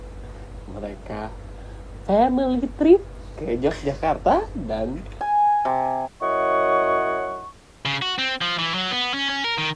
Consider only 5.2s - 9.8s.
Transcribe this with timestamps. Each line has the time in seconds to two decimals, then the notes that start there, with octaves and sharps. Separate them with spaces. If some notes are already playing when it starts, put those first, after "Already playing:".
5.21 G#5
5.65 C3
6.21 F#2 E4 C#5 D#5 F#5 C#6
7.85 C#3
8.02 F#4
8.19 C4
8.41 F3
8.59 E3
8.74 F#3
8.91 B3
9.14 C#4
9.29 C#4
9.44 A#4
9.58 D#3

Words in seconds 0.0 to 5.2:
Mereka Family trip ke Yogyakarta Dan